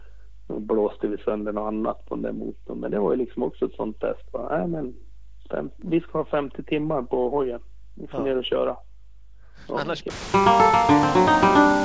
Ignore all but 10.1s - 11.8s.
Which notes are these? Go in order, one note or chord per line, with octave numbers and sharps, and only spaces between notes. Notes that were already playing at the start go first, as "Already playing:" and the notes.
G3
A#3
A4
A#3
D3
C4
F#3
D#4
G3
D4